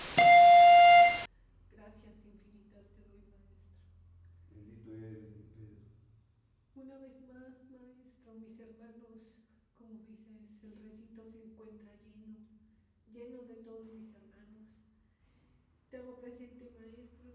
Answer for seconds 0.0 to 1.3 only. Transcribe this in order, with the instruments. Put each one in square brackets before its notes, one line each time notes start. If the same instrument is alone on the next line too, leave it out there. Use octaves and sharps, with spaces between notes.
[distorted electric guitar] F5